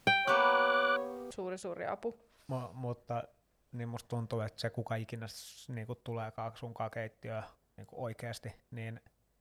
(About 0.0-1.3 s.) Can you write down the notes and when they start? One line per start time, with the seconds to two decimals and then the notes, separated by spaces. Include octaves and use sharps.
0.07 G5
0.27 A#3 B3 G4 C#5 D6 F#6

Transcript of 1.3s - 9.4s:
suuri, suuri apu. mu- mutta niin musta tuntuu, että se kuka ikinä s- niinku tuleekaan sunkaan keittiöön niinku oikeasti, niin